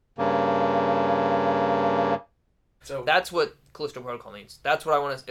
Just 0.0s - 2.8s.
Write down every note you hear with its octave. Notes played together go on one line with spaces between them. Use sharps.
G2 C#3 A#3